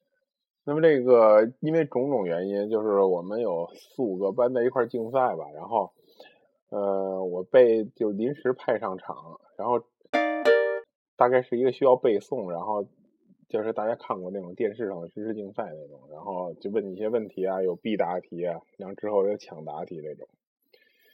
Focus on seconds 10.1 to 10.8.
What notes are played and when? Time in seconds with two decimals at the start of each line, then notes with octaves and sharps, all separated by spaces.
10.13 D#4 D5 F5
10.45 G4 A#4 D5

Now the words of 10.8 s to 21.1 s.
大概是一个需要背诵，然后。就是大家看过那种电视上的知识竞赛那种，然后就问你一些问题啊，有必答题啊，然后之后有抢答题这种。